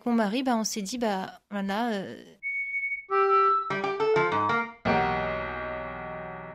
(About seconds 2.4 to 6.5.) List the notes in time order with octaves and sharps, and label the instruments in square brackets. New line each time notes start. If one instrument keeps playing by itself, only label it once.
[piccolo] C#7
[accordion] G4 [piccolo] E6
[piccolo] E6
[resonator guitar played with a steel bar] G3
G4
A4
F3
G#2
A#3
[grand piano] B1 E2 A#3 G4 F#5 D7